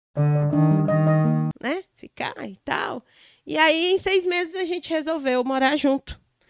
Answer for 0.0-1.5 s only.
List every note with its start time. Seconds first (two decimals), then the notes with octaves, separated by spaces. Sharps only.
0.17 D3 D5
0.35 D5
0.53 D#3 D4
0.71 G3
0.88 D#3 D#5
1.07 D#5
1.25 A#3